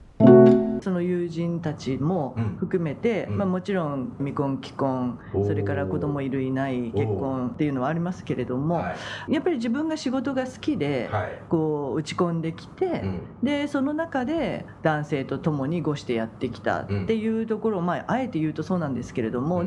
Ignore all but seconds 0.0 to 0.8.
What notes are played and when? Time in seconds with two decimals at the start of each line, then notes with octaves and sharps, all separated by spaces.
0.20 A3
0.23 C3
0.27 F#4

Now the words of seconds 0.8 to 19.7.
その友人たちもうん。含めて、うん。まあ、もちろん未婚既婚それから子供いるいない結婚っていうのはありますけれども、はい。やっぱり自分が仕事が好きで、はい。こう打ち込んできて、うん。でその中で男性と共にごしてやってきたっていうところを、まあ、あえて言うとそうなんですけれども、うん。